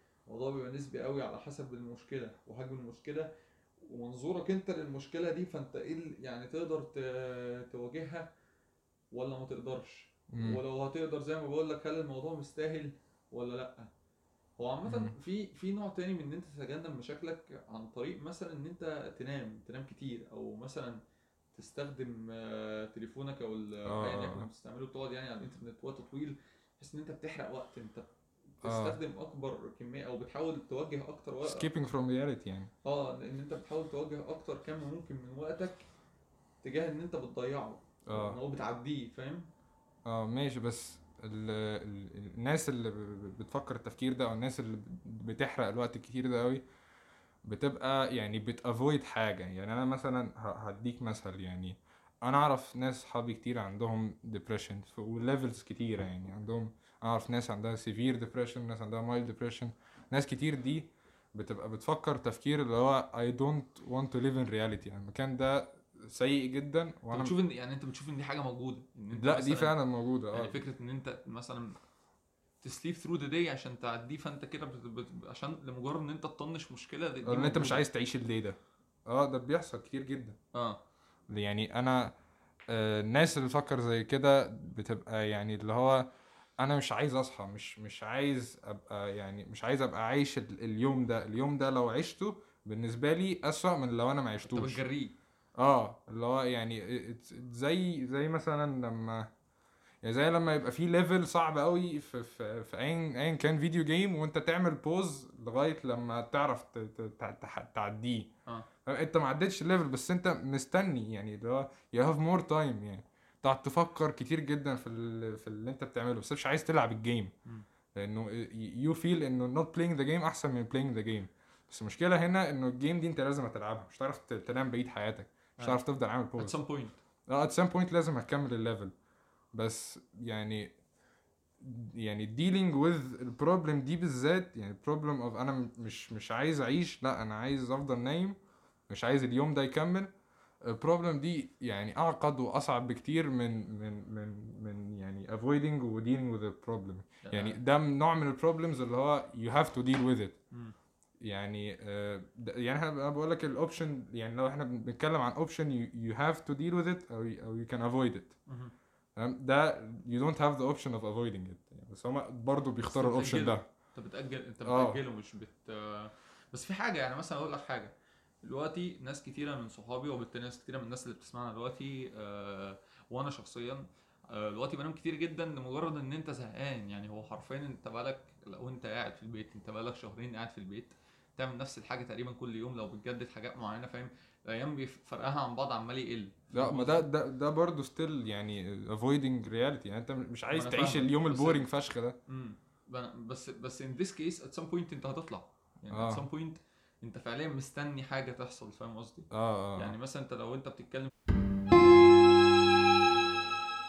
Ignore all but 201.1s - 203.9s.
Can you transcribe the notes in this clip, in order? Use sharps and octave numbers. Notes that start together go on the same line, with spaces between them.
G2
F4 G#5 E6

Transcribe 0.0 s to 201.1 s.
الموضوع بيبقى نسبي قوي على حسب المشكلة وحجم المشكلة ومنظورك أنت للمشكلة دي فأنت إيه يعني تقدر تواجهها ولا ما تقدرش مم. ولو هتقدر زي ما بقول لك هل الموضوع مستاهل ولا لأ هو عامة. في في نوع تاني من إن أنت تتجنب مشاكلك عن طريق مثلا إن أنت تنام تنام كتير أو مثلا تستخدم آه، تليفونك أو ال- آه، ايا آه، يكن آه. بتستعمله تقعد يعني على الإنترنت وقت طويل بحيث إن أنت بتحرق وقت أنت آه. بتستخدم أكبر كمية أو بتحاول توجه أكتر وقت escaping from reality يعني آه إن أنت بتحاول توجه أكتر كم ممكن من وقتك تجاه إن أنت بتضيعه إن هو بتعديه فاهم؟ آه ماشي بس ال ال الناس اللي بتفكر التفكير ده أو الناس اللي بتحرق الوقت الكتير ده قوي بتبقى يعني بتافويد حاجة. يعني أنا مثلا هديك مثل يعني أنا أعرف ناس صحابي كتير عندهم depression وليفلز كتيرة يعني عندهم أعرف ناس عندها severe depression ناس عندها mild depression. ناس كتير دي بتبقى بتفكر تفكير اللي هو I don't want to live in reality. يعني المكان ده سيء جدا انت وأنا بتشوف ان يعني أنت بتشوف إن دي حاجة موجودة إن أنت لا دي فعلا موجودة آه. يعني فكرة إن أنت مثلا ت sleep through the day عشان تعديه فأنت كده بت... بت... عشان لمجرد إن أنت تطنش مشكلة دي, دي إن أنت مش. عايز تعيش الليل ده. آه ده بيحصل كتير جدا. آه. يعني أنا آه الناس اللي بتفكر زي كده بتبقى يعني اللي هو أنا مش عايز أصحى مش مش عايز أبقى يعني مش عايز أبقى عايش ال- اليوم ده. اليوم ده لو عشته بالنسبة لي أسوأ من لو أنا ما أنت عشتوش. بتجريه. آه اللي هو يعني زي زي مثلا لما يعني زي لما يبقى في level صعب قوي في في في ايا ايا كان video game وأنت تعمل pause لغاية لما تعرف تعديه. آه. أنت ما عدتش ال level بس أنت مستني يعني اللي هو you have more time يعني تقعد تفكر كتير جدا في ال- في اللي أنت بتعمله بس مش عايز تلعب ال game. لأنه you feel إنه not playing the game أحسن من playing the game بس المشكلة هنا إنه ال game دي أنت لازم تلعبها مش هتعرف تنام بقيه حياتك. مش آه. هتعرف تفضل عامل at pause some point. آه at some point لازم هتكمل ال level بس يعني يعني dealing with ال problem دي بالذات يعني problem of أنا مش مش عايز أعيش لأ أنا عايز أفضل نايم مش عايز اليوم ده يكمل. ال problem دي يعني أعقد وأصعب بكتير من من من من يعني avoiding و dealing with the problem. يعني ده نوع من ال problems اللي هو you have to deal with it. يعني آه، يعني أنا بقول لك ال option يعني لو إحنا بنتكلم عن option you have to deal with it أو أو can avoid it مهم. تمام ده don't have the option of avoiding it يعني بس هما برضه بيختاروا ال option. ده انت بتأجل انت آه. بتأجله مش بت بس في حاجة يعني مثلا أقول لك حاجة دلوقتي ناس كتيرة من صحابي وبالتالي ناس كتيرة من الناس اللي بتسمعنا دلوقتي آه وأنا شخصيا آه دلوقتي بنام كتير جدا لمجرد إن أنت زهقان يعني هو حرفيا أنت بقالك لو انت قاعد في البيت انت بقالك شهرين قاعد في البيت تعمل نفس الحاجة تقريبا كل يوم لو بتجدد حاجات معينة فاهم؟ الأيام فرقها عن بعض عمال يقل. لا ما ده ده ده برضه ستيل يعني avoiding reality. يعني انت مش عايز تعيش فاهمك، اليوم ال boring فشخ ده. امم بس بس in this case at some point انت هتطلع. يعني at some point انت فعليا مستني حاجة تحصل فاهم قصدي؟ آه آه يعني مثلا انت لو انت بتتكلم